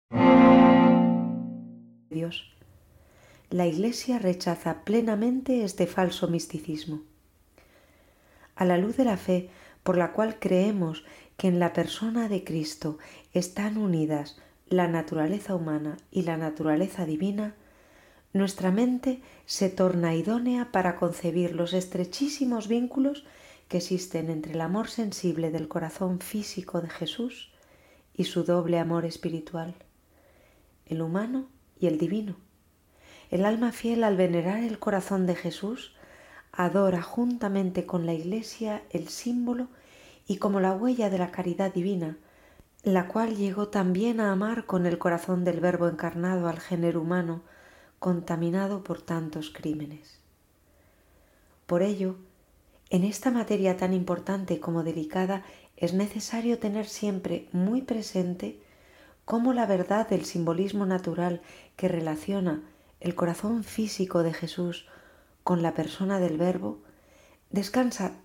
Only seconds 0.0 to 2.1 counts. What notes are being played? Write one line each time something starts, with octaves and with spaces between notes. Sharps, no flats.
A#2 F3 C4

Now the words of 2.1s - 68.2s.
Dios. La Iglesia rechaza plenamente este falso misticismo. A la luz de la fe por la cual creemos que en la persona de Cristo están unidas la naturaleza humana y la naturaleza divina, nuestra mente se torna idónea para concebir los estrechísimos vínculos que existen entre el amor sensible del corazón físico de Jesús y su doble amor espiritual, el humano y el divino. El alma fiel al venerar el corazón de Jesús adora juntamente con la Iglesia el símbolo y como la huella de la caridad divina, la cual llegó también a amar con el corazón del Verbo encarnado al género humano, contaminado por tantos crímenes. Por ello, en esta materia tan importante como delicada es necesario tener siempre muy presente cómo la verdad del simbolismo natural que relaciona el corazón físico de Jesús con la persona del Verbo descansa